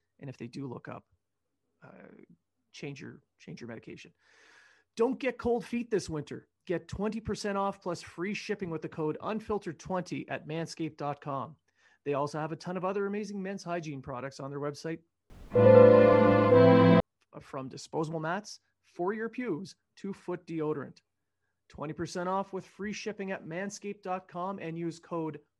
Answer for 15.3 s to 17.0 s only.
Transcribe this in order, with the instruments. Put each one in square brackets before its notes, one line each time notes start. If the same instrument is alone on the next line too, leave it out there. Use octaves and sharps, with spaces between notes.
[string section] A2 G3 D4 F4 [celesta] B4
[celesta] C5
B4
[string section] A2 F3 C4 E4 [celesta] B4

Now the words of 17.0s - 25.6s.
uh, from disposable mats for your pews to foot deodorant. 20% off with free shipping at manscaped.com and use code